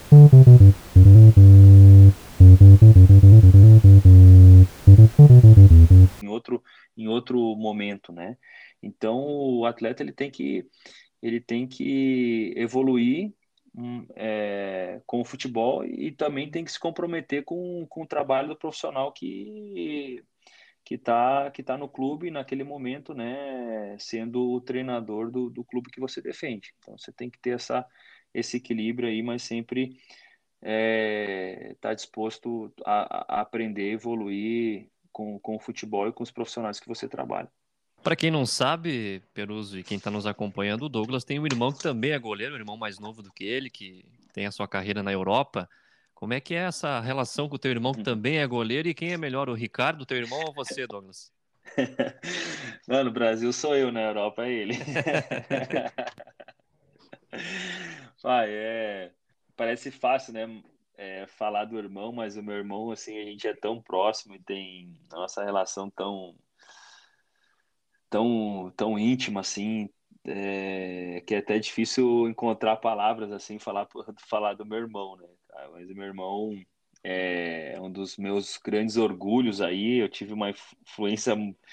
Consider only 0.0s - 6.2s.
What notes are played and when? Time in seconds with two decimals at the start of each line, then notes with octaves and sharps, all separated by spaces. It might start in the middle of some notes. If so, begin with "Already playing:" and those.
0.12 D3
0.32 C3
0.47 B2
0.60 G2
0.96 F#2
1.05 G2
1.15 A2
1.36 G2
2.40 F#2
2.60 G2
2.81 A2
2.95 F#2
3.09 G2
3.23 G2
3.32 A2
3.43 F#2
3.54 G2
3.63 A2
3.84 G2
4.05 F#2
4.87 G2
4.98 A2
5.19 D3
5.29 B2
5.43 A2
5.57 G2
5.70 E2
5.90 F#2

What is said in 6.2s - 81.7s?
em outro em outro momento, né? Então o atleta ele tem que ele tem que evoluir é, com o futebol e também tem que se comprometer com, com o trabalho do profissional que que está que tá no clube naquele momento, né, sendo o treinador do, do clube que você defende. Então você tem que ter essa, esse equilíbrio aí, mas sempre estar é, tá disposto a, a aprender, evoluir com, com o futebol e com os profissionais que você trabalha. Para quem não sabe, Peruso e quem está nos acompanhando, o Douglas tem um irmão que também é goleiro, um irmão mais novo do que ele, que tem a sua carreira na Europa. Como é que é essa relação com o teu irmão que também é goleiro e quem é melhor, o Ricardo, teu irmão ou você, Douglas? Não, no Brasil sou eu, na Europa é ele. Pai, é... Parece fácil, né? É, falar do irmão, mas o meu irmão, assim, a gente é tão próximo e tem a nossa relação tão tão, tão íntima assim, é, que é até difícil encontrar palavras assim, falar, falar do meu irmão, né? Mas o meu irmão é um dos meus grandes orgulhos aí. Eu tive uma influência